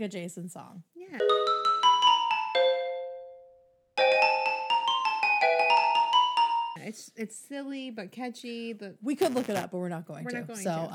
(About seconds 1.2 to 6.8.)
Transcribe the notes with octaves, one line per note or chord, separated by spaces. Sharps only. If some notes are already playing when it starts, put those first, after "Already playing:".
Already playing: G#4 B4 D#5
D#6
E6
E6
B5
B5
A#5
A5
C5 F5
C5 D#5 G5 G#5
G#5
A5
A5
A#5
C6
A5
G#5
B4 E5 G5
G#5
A#5
A5
A#5
B5
A#5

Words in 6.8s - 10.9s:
it's it's silly but catchy. but We could look it up, but we're not going We're to. not going so, to.